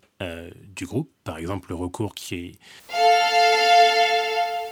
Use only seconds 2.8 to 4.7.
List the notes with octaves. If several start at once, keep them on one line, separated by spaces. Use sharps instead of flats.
A4 F5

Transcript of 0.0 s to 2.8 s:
euh, du groupe. Par exemple, le recours qui